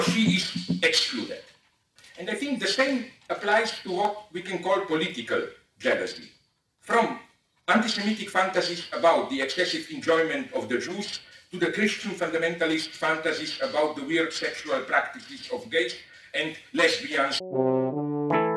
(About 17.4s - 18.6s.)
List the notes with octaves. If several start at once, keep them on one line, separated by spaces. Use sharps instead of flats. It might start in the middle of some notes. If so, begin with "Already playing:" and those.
Already playing: F#3
C3
D3
E3 A3 E4 A4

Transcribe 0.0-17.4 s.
she is excluded. And I think the same applies to what we can call political jealousy. From anti-Semitic fantasies about the excessive enjoyment of the Jews to the Christian fundamentalist fantasies about the weird sexual practices of gays and lesbians